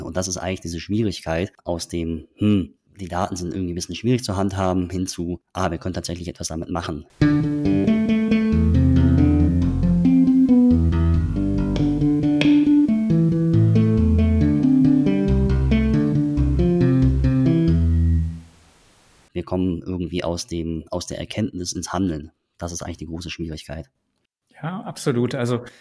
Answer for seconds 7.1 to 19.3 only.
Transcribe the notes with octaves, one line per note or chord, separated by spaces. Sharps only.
D3
D3
G2
A3
A3
A3
E2
C3
E2
D3
F2
F1
F3
C4
C4
B3
E2
E2
G1
G2
G1
D3
D3
D3
D4
D4
A3
E3
E3
A2
A3
E2
A3
D3
C4
D3
G3
C2
C2
A3
D3
D3
C2
F3
C3
C2
C3
E3
E2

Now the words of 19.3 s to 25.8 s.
Wir kommen irgendwie aus dem, aus der Erkenntnis ins Handeln. Das ist eigentlich die große Schwierigkeit. Ja, absolut. Also